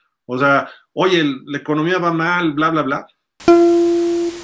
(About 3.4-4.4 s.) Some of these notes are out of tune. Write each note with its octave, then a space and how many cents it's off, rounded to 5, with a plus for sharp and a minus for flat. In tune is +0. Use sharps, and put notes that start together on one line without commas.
F4 -35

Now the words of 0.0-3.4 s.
O sea, oye, la economía va mal, bla, bla, bla.